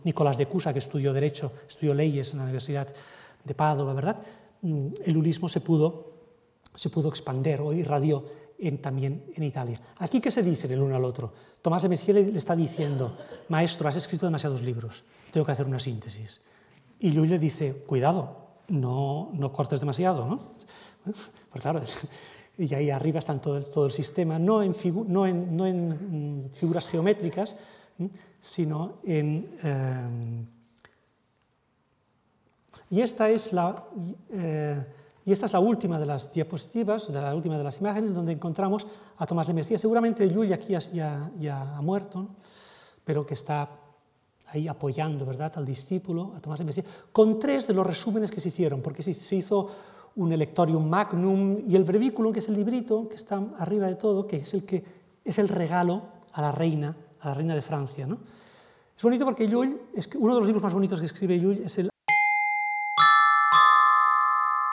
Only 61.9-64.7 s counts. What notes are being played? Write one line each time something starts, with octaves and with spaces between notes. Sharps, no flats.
G#5 C7
D6 E6 A6
C6 D6 D#6 A6